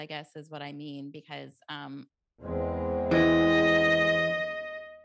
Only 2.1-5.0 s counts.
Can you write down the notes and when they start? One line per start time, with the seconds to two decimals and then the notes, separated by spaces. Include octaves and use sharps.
2.41 E2 G#3 C4
3.11 E3 D#5